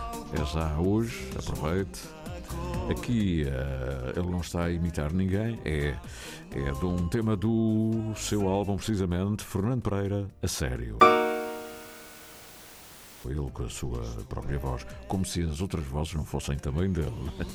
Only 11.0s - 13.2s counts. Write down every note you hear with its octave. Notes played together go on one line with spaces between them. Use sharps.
A#3 D#4 F#4 D6 E6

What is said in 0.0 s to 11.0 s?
É já hoje, aproveite. Aqui uh, ele não está a imitar ninguém, é, é de um tema do seu álbum, precisamente, Fernando Pereira, a sério.